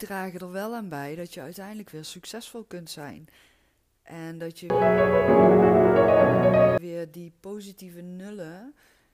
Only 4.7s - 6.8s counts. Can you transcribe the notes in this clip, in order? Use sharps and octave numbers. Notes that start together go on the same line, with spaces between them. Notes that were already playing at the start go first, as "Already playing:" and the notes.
Already playing: B2 F#3 G#4 B4 C#5
E5
C#5
B4
A#2 F#3 G#4
E4
F#4
F#4
E4
A#4
C#5
D#5
B2 F#3 C#5
C#5
D#5